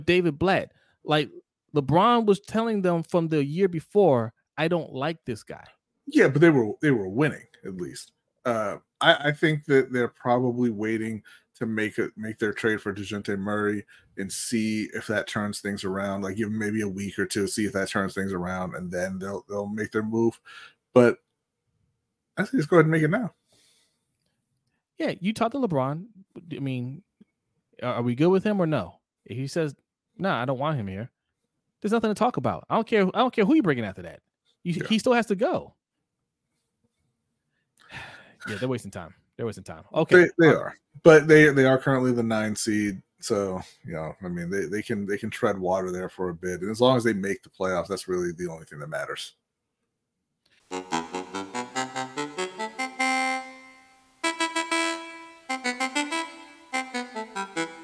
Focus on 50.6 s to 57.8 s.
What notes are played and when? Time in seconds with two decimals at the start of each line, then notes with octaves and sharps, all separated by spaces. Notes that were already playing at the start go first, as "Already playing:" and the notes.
50.72 F#2
50.92 E2
51.13 F#2
51.34 G2
51.54 B2
51.76 C3
51.96 C3
52.17 D3
52.38 F#3
52.59 A3
52.79 C4
53.00 C4
54.24 E4
54.40 E4
54.56 E4
54.72 E4
55.50 C4
55.65 B3
55.80 C4
55.96 D4
56.12 E4
56.73 C4
56.94 B3
57.15 A3
57.36 G3
57.57 E3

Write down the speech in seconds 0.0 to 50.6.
David Blatt. Like LeBron was telling them from the year before, I don't like this guy. Yeah, but they were they were winning at least. Uh, I, I think that they're probably waiting to make it make their trade for Dejounte Murray and see if that turns things around. Like give them maybe a week or two, see if that turns things around, and then they'll they'll make their move. But I think just go ahead and make it now. Yeah, you talk to LeBron. I mean, are we good with him or no? If he says, "No, nah, I don't want him here," there's nothing to talk about. I don't care. I don't care who you bringing after that. You, yeah. He still has to go. yeah, they're wasting time. They're wasting time. Okay, they, they are, but they they are currently the nine seed. So you know, I mean, they, they can they can tread water there for a bit, and as long as they make the playoffs, that's really the only thing that matters.